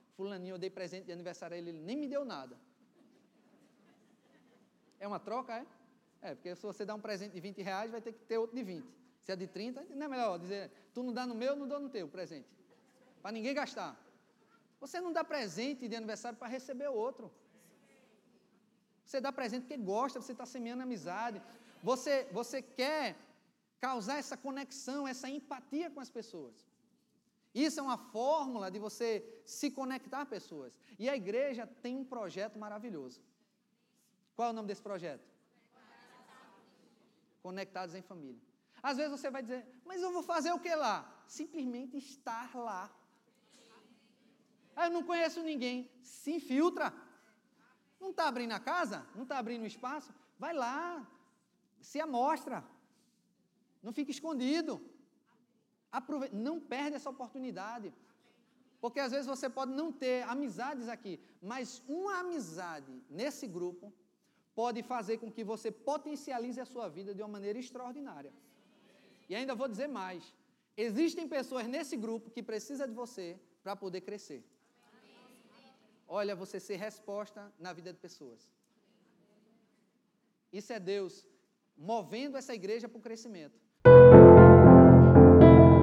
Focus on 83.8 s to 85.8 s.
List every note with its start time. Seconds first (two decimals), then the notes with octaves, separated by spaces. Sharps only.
83.85 F1 B4
84.11 F2 C3 F3 A4
84.37 F1 F4
84.64 F2 C3 F3
84.89 F1
85.15 F2 D3
85.41 F1 E4
85.58 E4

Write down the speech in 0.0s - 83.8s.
Fulaninho, eu dei presente de aniversário a ele, ele nem me deu nada. É uma troca, é? É, porque se você dá um presente de 20 reais, vai ter que ter outro de 20. Se é de 30, não é melhor dizer, tu não dá no meu, não dou no teu presente. Para ninguém gastar. Você não dá presente de aniversário para receber o outro. Você dá presente porque gosta, você está semeando amizade. Você, você quer causar essa conexão, essa empatia com as pessoas. Isso é uma fórmula de você se conectar a pessoas. E a igreja tem um projeto maravilhoso. Qual é o nome desse projeto? Conectados em família. Às vezes você vai dizer, mas eu vou fazer o que lá? Simplesmente estar lá. Ah, eu não conheço ninguém. Se infiltra. Não está abrindo a casa? Não está abrindo o espaço? Vai lá, se amostra. Não fique escondido. Aproveita, não perde essa oportunidade. Porque às vezes você pode não ter amizades aqui, mas uma amizade nesse grupo pode fazer com que você potencialize a sua vida de uma maneira extraordinária. E ainda vou dizer mais: existem pessoas nesse grupo que precisam de você para poder crescer olha você ser resposta na vida de pessoas. Isso é Deus movendo essa igreja para o crescimento.